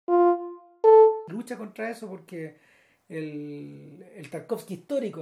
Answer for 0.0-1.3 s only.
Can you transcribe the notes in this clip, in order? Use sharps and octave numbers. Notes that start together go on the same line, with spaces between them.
F4
A4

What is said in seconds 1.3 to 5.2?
lucha contra eso porque el, el Tarkovsky histórico,